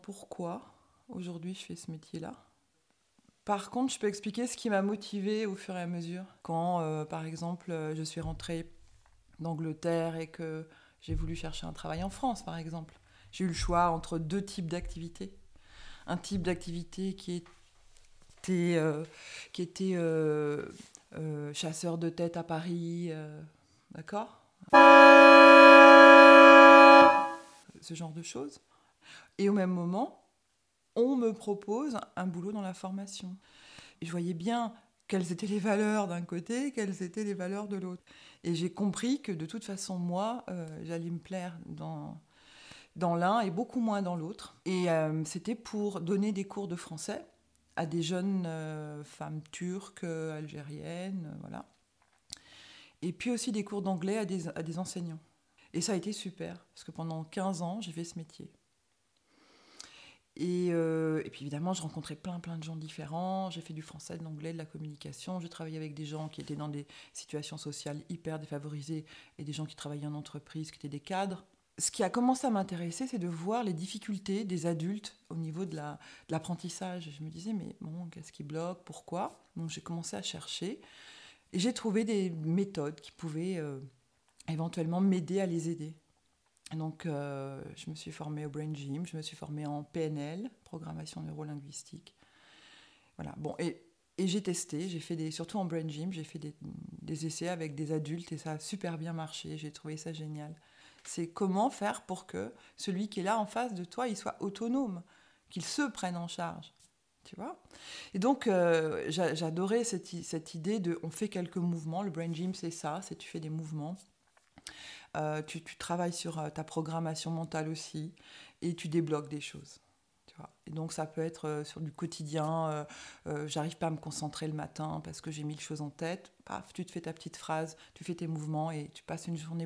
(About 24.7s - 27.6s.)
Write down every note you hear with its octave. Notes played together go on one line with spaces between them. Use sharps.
C#4 E4 D5 G#5